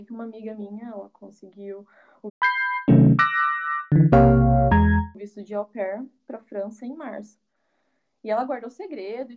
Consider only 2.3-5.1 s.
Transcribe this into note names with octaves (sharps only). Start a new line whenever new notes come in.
B5 G6 C7
C3 D#3 F#3 A3 C#4
D6 E6 F#6 A#6
D3 E3
B1 C3 A#3 G4 C#5 F5
E2 G#3 A#5 G#6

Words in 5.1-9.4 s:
visto de au pair para a França em março. E ela guardou segredo e